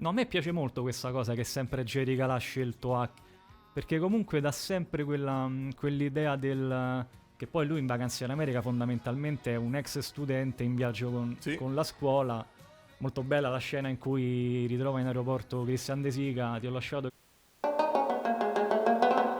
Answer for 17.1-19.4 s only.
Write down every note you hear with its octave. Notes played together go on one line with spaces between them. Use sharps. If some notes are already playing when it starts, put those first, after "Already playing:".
D4
D#4
C#4
B3
A#3
G#3
G#3
A3
A#3
B3
C4
B3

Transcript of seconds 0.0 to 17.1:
No, a me piace molto questa cosa che sempre Jerry Calà ha scelto a... Perché comunque dà sempre quella, mh, quell'idea del... Che poi lui in Vacanze in America fondamentalmente è un ex studente in viaggio con, Sì. con la scuola. Molto bella la scena in cui ritrova in aeroporto Christian De Sica, ti ho lasciato